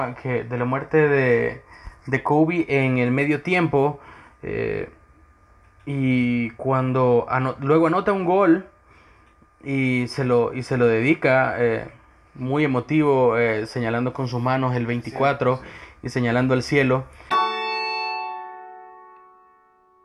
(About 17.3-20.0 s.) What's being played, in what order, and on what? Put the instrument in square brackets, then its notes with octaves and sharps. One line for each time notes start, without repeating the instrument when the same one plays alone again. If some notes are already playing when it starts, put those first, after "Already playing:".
[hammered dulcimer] F#4 A4 [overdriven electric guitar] A5